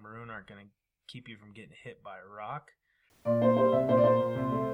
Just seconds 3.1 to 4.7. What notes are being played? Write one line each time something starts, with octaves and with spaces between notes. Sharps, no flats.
A#2 D5
A#3 C5
G3 C5
C2 E5
A#2 C5
D5
A#3 C5
A#2
C2
A3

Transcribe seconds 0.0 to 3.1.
Maroon aren't going to keep you from getting hit by a rock.